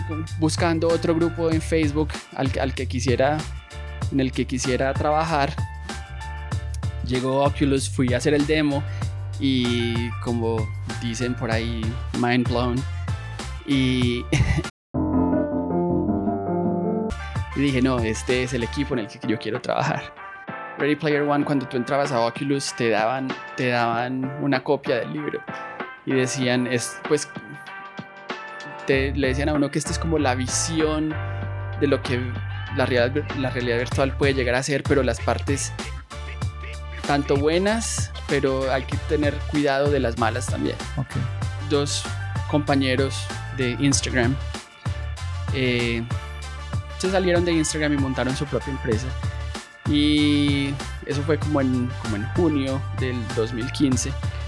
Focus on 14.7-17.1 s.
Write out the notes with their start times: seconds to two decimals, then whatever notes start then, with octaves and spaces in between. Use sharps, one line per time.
14.94 F1
15.13 F2
15.32 D4
15.52 F2
15.70 F3
15.89 F1
16.08 G2
16.27 G2
16.46 F3
16.65 G2
16.84 A3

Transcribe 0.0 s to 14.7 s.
buscando otro grupo en Facebook al, que quisiera, en el que quisiera trabajar. Llegó Oculus, fui a hacer el demo y como dicen por ahí, mind blown. Y,